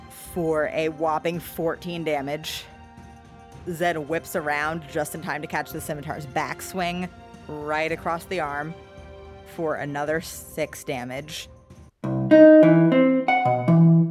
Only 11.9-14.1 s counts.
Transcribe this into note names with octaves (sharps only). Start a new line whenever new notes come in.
C2
D#4
E3
C4
F#5
B2
E3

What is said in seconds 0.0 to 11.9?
for a whopping 14 damage. Zed whips around just in time to catch the scimitar's backswing right across the arm for another 6 damage.